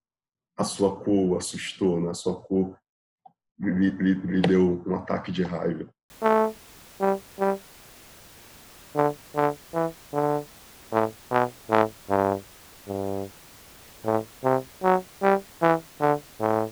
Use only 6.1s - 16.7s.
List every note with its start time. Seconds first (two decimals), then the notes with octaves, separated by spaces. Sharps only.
6.22 A3
7.01 G3
7.40 G3
8.96 D3
9.36 D3
9.74 E3
10.13 D3
10.92 A2
11.31 B2
11.70 A2
12.10 G2
12.88 G2
14.05 A2
14.44 C3
14.83 F#3
15.22 G3
15.62 E3
16.01 D3
16.40 A2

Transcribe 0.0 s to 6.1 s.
a sua cor assustou, né? a sua cor lhe, lhe, lhe deu um ataque de raiva?